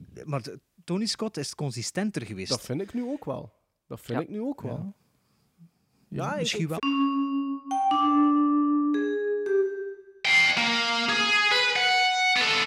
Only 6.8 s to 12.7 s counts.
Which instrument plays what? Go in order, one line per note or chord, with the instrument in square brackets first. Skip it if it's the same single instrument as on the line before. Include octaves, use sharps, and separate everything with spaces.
[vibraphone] C#4
G5
D4
G#4
G4
[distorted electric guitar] F5 G5
A#3
G#4
B4
F#5
B3 A4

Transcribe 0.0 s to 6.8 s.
maar, Tony Scott is consistenter geweest. Dat vind ik nu ook wel. Dat vind Ja. ik nu ook wel. Ja. Ja, ik- misschien ik wel.